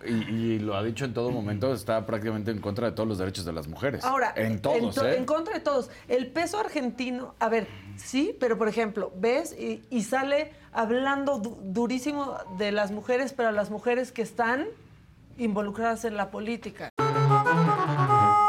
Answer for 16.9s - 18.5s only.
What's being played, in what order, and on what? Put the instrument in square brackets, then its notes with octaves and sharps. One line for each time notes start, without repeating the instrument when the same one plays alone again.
[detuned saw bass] C#3 [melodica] A4
[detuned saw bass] C#3 [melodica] A4
[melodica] G#4
[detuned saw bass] E3 [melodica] B4
[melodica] A4
[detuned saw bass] D3 [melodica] G#4
[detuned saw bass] E3 [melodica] F#4
[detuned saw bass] D3 [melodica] D4
[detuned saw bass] C#3 [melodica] F#4
[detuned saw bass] B2 [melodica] G#4
[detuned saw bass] G#2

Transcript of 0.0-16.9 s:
y, y lo ha dicho en todo momento, está prácticamente en contra de todos los derechos de las mujeres. Ahora, en todos, to- ¿eh? en contra de todos. El peso argentino, a ver, sí, pero por ejemplo, ves y, y sale hablando du- durísimo de las mujeres, pero las mujeres que están involucradas en la política,